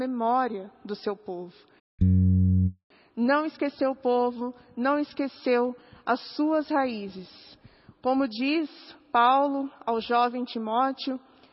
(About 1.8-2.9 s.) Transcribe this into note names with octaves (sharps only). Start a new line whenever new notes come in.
F#2